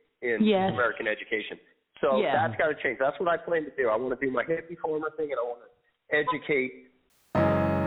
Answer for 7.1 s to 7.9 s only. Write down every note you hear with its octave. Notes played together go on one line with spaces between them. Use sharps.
F#1 F#2 E3 G#3 C#4 D#5